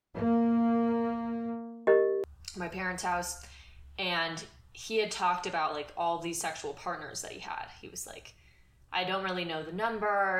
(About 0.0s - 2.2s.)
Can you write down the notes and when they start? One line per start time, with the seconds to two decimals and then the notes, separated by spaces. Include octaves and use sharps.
0.15 A#3
1.87 G4 A#4 D#5